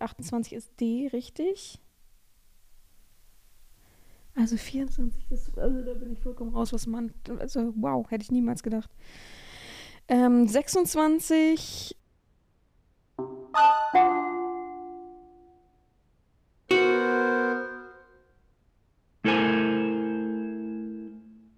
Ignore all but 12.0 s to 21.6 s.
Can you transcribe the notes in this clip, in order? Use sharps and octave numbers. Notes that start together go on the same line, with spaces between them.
C3
D#5 A5 D#6 F#6
D4 F4 F#5 C6 D6
B3 F#4 A#4 C5
A3 E4 A4 A#4 C5 G#5